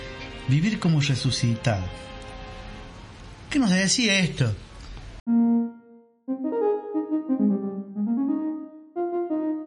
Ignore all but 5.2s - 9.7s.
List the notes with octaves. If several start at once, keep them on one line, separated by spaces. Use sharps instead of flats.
A#3
C4
D#4
A#4
G#4
D#4
D#4
C4
G#3
G3
G3
G#3
A#3
C#4
D#4
F4
F4
D#4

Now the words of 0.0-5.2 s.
Vivir como resucitado. ¿Qué nos decía esto?